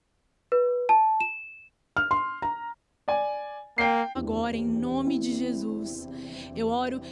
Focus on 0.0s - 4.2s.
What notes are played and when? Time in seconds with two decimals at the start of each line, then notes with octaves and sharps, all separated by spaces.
0.52 B4
0.89 A5
1.21 E7
1.97 F6
2.11 C6
2.42 A#5
3.08 D5 G#5
3.78 A#3 G5 C7